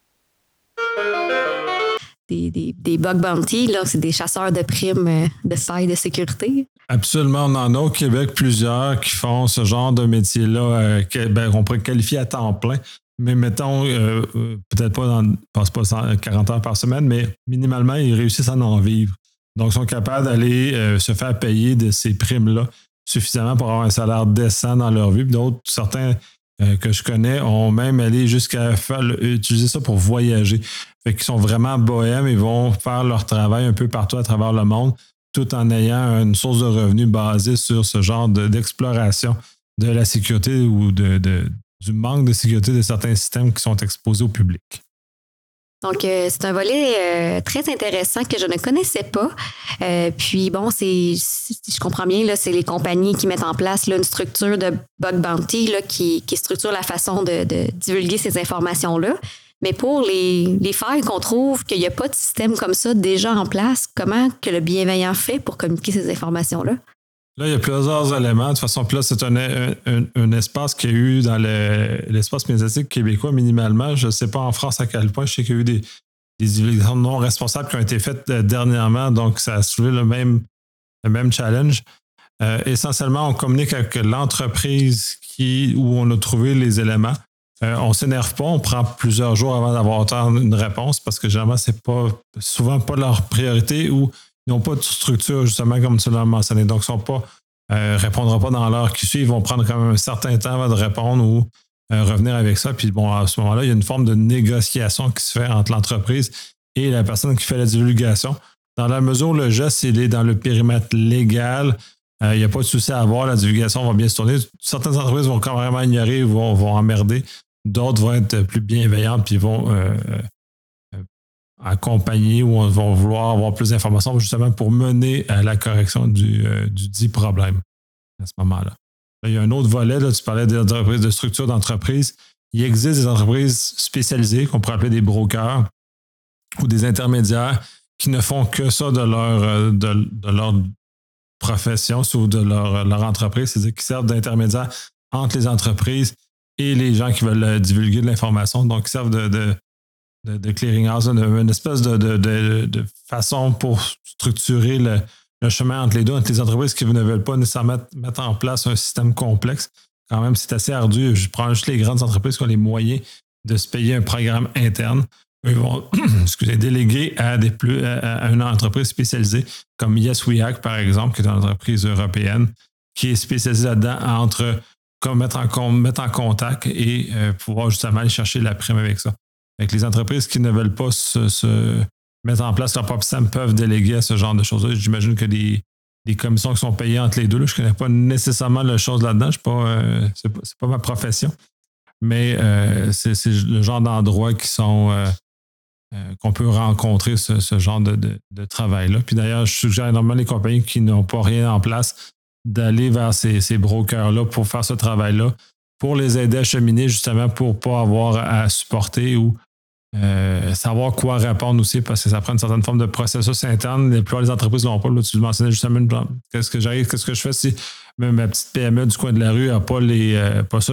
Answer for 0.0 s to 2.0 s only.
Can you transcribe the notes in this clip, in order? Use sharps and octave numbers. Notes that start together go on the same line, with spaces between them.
A#4
G#3
F4
C4
D#3
F#4
A4